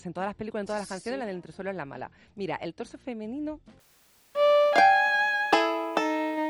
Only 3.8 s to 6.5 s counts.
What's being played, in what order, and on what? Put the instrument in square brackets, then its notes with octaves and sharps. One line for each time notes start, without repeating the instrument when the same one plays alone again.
[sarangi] D5
[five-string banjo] F5 G5 [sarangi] G#5
[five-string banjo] E4 G#4 A4
[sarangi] D#4 [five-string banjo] A4